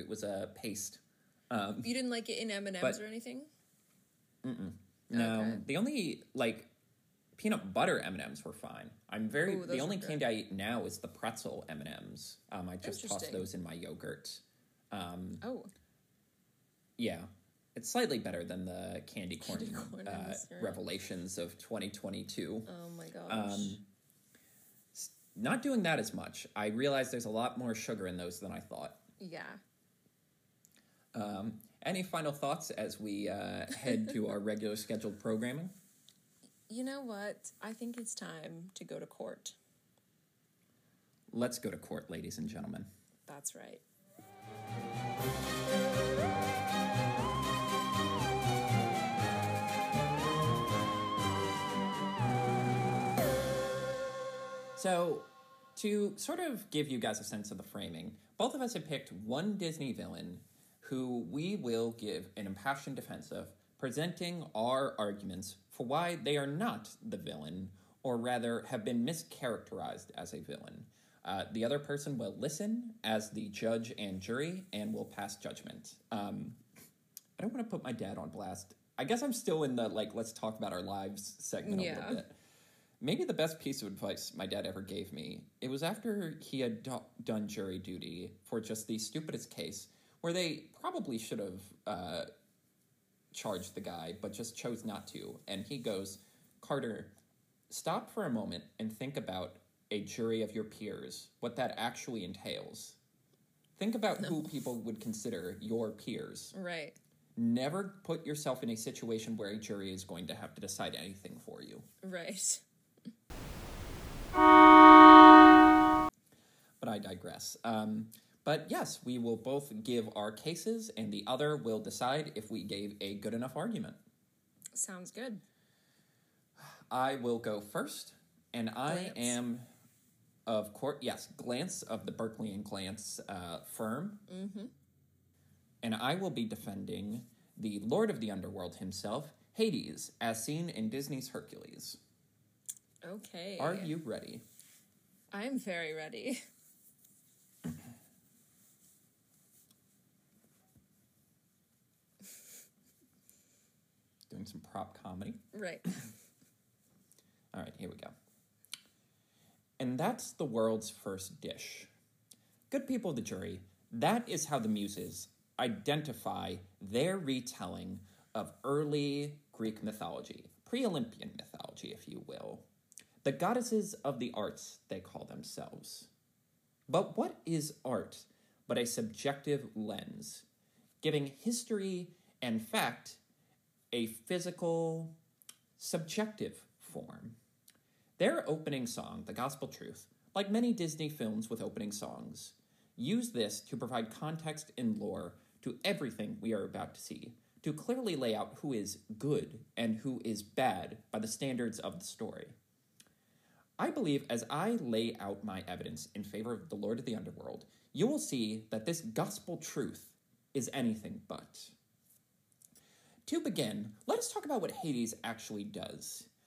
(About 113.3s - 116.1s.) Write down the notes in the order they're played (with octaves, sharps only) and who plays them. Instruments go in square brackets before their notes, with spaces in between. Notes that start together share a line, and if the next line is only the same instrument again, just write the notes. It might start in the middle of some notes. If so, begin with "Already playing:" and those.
[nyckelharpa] D#4 F#4